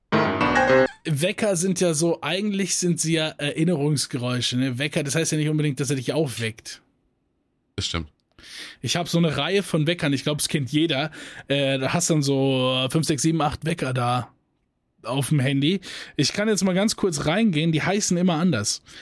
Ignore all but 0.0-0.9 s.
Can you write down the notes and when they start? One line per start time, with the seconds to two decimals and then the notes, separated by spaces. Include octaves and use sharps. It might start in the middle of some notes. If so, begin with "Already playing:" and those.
0.12 G#2 D#3 A3 E4
0.25 F#2
0.41 B1 B3 D4 B5 C#6 E7
0.55 C5 G5 G#5 F#6 G#6 A#6
0.68 C3 C5